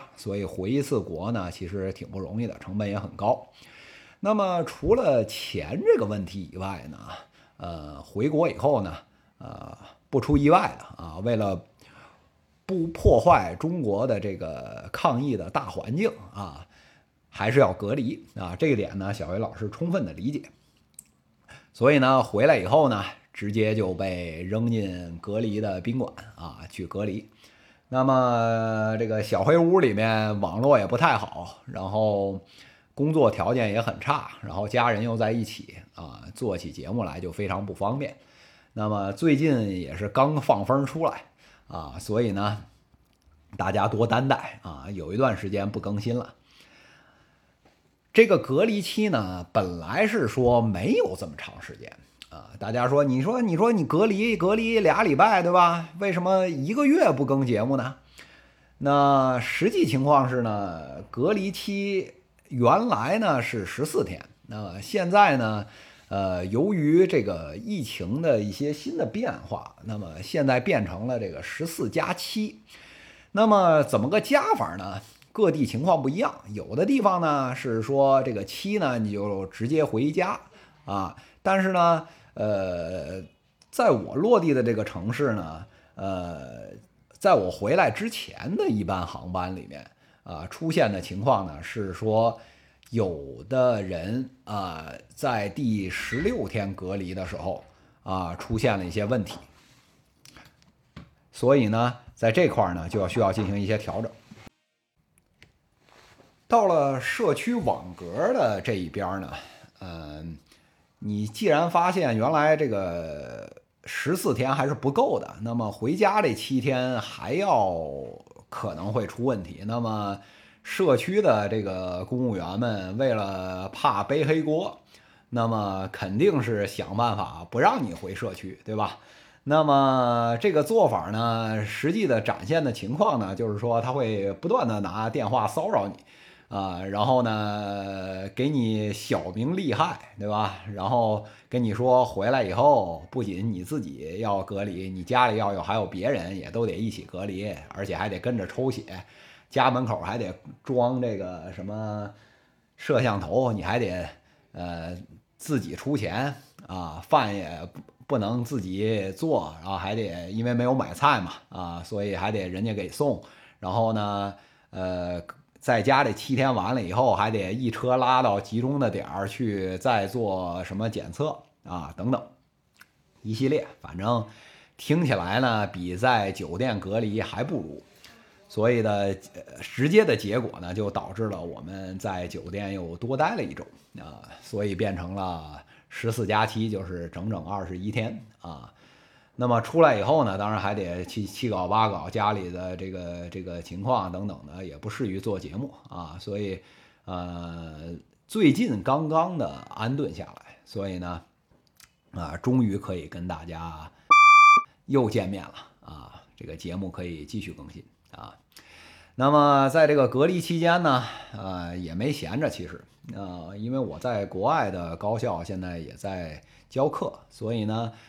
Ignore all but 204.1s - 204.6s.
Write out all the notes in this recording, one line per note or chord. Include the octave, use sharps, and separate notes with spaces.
D6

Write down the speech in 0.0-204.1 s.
所以回一次国呢，其实挺不容易的，成本也很高。那么除了钱这个问题以外呢，呃，回国以后呢，呃，不出意外的啊，为了不破坏中国的这个抗疫的大环境啊，还是要隔离啊。这个点呢，小维老师充分的理解。所以呢，回来以后呢，直接就被扔进隔离的宾馆啊去隔离。那么这个小黑屋里面网络也不太好，然后工作条件也很差，然后家人又在一起啊，做起节目来就非常不方便。那么最近也是刚放风出来。啊，所以呢，大家多担待啊！有一段时间不更新了。这个隔离期呢，本来是说没有这么长时间啊。大家说，你说，你说你隔离隔离俩礼拜，对吧？为什么一个月不更节目呢？那实际情况是呢，隔离期原来呢是十四天，那现在呢？呃，由于这个疫情的一些新的变化，那么现在变成了这个十四加七。那么怎么个加法呢？各地情况不一样，有的地方呢是说这个七呢你就直接回家啊，但是呢，呃，在我落地的这个城市呢，呃，在我回来之前的一班航班里面啊，出现的情况呢是说。有的人啊，在第十六天隔离的时候啊，出现了一些问题，所以呢，在这块儿呢，就要需要进行一些调整。到了社区网格的这一边呢，嗯，你既然发现原来这个十四天还是不够的，那么回家这七天还要可能会出问题。那么社区的这个公务员们为了怕背黑锅，那么肯定是想办法不让你回社区，对吧？那么这个做法呢，实际的展现的情况呢，就是说他会不断的拿电话骚扰你。啊，然后呢，给你小明厉害，对吧？然后跟你说回来以后，不仅你自己要隔离，你家里要有还有别人也都得一起隔离，而且还得跟着抽血，家门口还得装这个什么摄像头，你还得呃自己出钱啊，饭也不不能自己做，然后还得因为没有买菜嘛啊，所以还得人家给送，然后呢，呃。在家里七天完了以后，还得一车拉到集中的点儿去再做什么检测啊等等，一系列，反正听起来呢比在酒店隔离还不如，所以呢，直接的结果呢就导致了我们在酒店又多待了一周啊，所以变成了十四加七就是整整二十一天啊。那么出来以后呢，当然还得七七搞八搞，家里的这个这个情况等等的，也不适于做节目啊，所以，呃，最近刚刚的安顿下来，所以呢，啊，终于可以跟大家